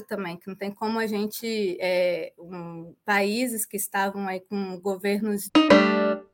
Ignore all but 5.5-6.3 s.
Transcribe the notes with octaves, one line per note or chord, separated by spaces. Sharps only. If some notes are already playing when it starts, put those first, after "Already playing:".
D#4
G3 A3 D4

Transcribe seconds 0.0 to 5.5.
também que não tem como a gente, é, um, países que estavam aí com governos